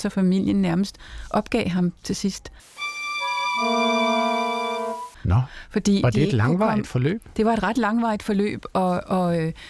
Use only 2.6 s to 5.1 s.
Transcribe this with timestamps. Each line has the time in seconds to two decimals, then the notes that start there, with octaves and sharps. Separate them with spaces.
2.78 D6
3.21 C#5 B5
3.57 A3 A#3